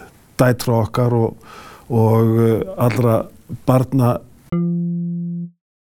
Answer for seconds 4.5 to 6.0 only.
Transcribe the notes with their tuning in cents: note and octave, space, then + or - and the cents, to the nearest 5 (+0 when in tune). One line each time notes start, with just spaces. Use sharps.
F3 -25